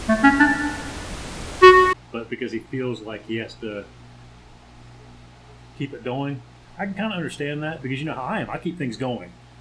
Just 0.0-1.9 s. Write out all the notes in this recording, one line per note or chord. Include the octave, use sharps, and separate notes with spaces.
A3
C#4
D4
F#4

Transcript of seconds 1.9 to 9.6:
But because he feels like he has to keep it going, I can kind of understand that because you know how I am. I keep things going.